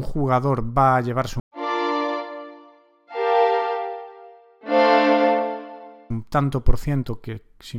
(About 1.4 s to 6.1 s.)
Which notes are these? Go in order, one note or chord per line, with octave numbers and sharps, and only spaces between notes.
D4 F4 A#4 D5
G4 A#4 F5 A5
A3 D4 A4 C5 F5